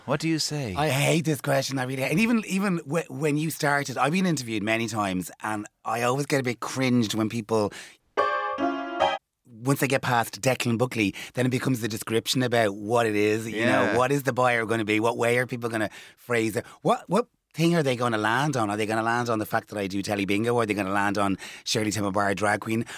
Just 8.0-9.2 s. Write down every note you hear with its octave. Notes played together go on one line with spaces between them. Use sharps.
G#4 C5 D5 C#6 D6 G6
C#4 E4 F4
C#5 D#5 E5 G5 G#5 A#5